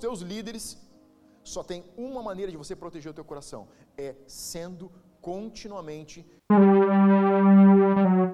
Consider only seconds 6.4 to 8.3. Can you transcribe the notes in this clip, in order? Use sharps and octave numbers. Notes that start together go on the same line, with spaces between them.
G#3
G3
G3
F#3